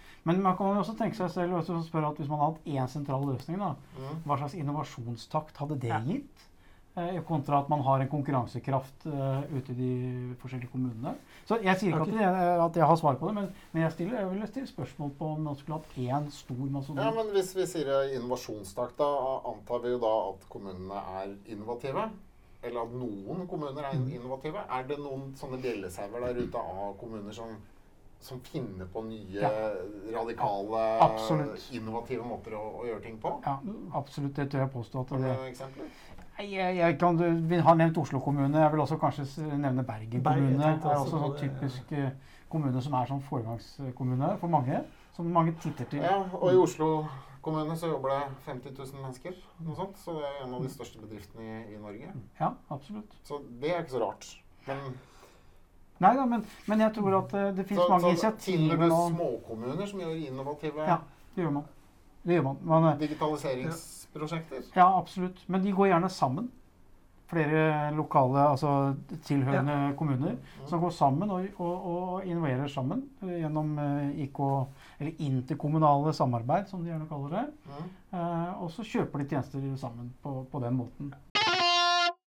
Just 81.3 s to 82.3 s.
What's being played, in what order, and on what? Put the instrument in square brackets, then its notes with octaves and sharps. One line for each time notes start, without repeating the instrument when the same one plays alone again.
[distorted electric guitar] G#4
A4
F4
F#4
F4